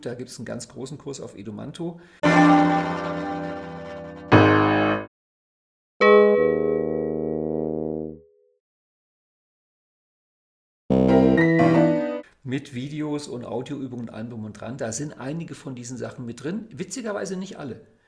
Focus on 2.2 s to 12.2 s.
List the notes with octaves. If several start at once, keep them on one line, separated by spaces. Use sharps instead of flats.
E2 G2 D4
G#1 G#2
G#3 G#4 B4
D#2
C2
C4 E4 A#4
E3 A#6 B6
B1 G2
B3 D4 D#4